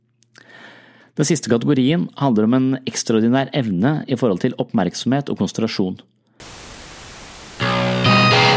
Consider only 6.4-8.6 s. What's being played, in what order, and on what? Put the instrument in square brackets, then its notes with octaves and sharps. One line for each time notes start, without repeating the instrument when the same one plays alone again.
[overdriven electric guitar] B1
[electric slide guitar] B2 G3 [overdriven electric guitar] D#5
[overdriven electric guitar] C2 A#3 [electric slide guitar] G#4 B4 G5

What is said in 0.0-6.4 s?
Den siste kategorien handler om en ekstraordinær evne i forhold til oppmerksomhet og konsentrasjon.